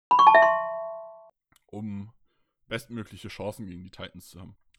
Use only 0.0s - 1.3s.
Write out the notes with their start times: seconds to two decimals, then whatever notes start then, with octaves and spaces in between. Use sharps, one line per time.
0.11 B5
0.19 C#6
0.27 A5
0.35 E5
0.42 C6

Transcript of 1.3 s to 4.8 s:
um bestmögliche Chancen gegen die Titans zu haben.